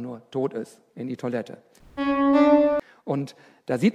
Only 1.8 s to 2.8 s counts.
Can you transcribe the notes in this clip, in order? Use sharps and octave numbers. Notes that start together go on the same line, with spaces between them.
C#4
D4